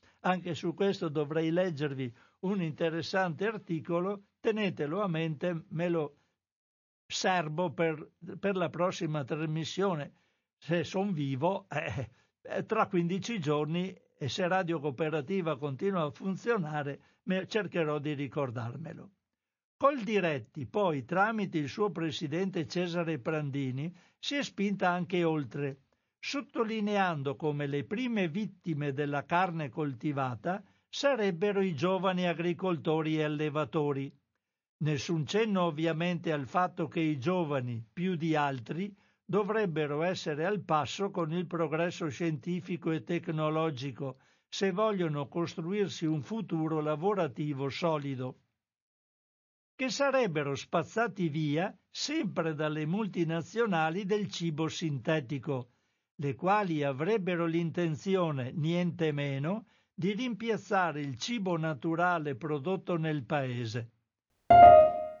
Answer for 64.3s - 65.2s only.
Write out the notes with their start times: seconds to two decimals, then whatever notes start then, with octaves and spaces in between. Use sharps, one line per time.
64.50 F5
64.62 D#5